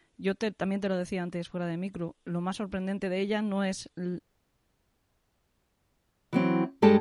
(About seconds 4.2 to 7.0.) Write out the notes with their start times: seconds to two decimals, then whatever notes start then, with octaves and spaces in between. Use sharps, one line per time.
6.33 E3 F#3 C4
6.82 G2 G#3 G4 A4 A5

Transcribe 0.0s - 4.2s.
yo te, también te lo decía antes fuera de micro lo más sorprendente de ella no es